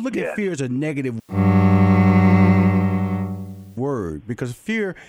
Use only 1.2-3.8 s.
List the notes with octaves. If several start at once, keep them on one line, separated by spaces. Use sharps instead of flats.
G2 F#3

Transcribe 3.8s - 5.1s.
word because fear